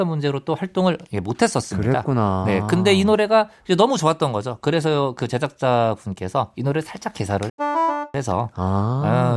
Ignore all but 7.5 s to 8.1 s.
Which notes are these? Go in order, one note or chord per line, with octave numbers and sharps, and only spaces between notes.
D4
E4
D4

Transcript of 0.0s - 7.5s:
문제로 또 활동을 예, 못했었습니다. 그랬구나. 네, 근데 이 노래가 너무 좋았던 거죠. 그래서 그 제작자 분께서 이 노래 를 살짝 개사를